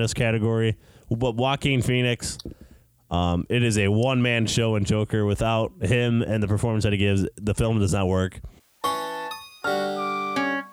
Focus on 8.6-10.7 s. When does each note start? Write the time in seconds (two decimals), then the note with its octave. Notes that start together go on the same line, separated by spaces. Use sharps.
8.84 E3 C#4 A5 C6 C#6
9.31 D#6
9.64 D3 G3 F#4 F6
9.98 D6
10.36 C#4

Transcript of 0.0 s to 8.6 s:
this category, but Joaquin Phoenix. Um, it is a one man show in Joker. Without him and the performance that he gives, the film does not work.